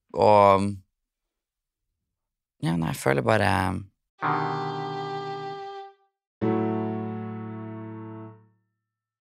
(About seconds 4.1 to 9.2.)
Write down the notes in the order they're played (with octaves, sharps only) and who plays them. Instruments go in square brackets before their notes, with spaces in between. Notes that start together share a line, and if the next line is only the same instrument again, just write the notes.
[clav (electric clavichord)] B2 D3 D#3 [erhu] G4
[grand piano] A2 F#3 A3 E4 F#4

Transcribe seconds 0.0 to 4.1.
og Ja, nei, jeg føler bare